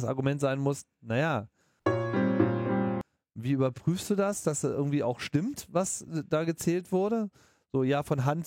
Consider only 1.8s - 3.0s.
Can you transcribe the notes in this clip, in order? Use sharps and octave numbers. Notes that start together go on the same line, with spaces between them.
A#2 C#5
G3 C4
A#2
G3 C4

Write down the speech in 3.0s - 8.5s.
wie überprüfst du das, dass irgendwie auch stimmt, was da gezählt wurde? So, ja, von Hand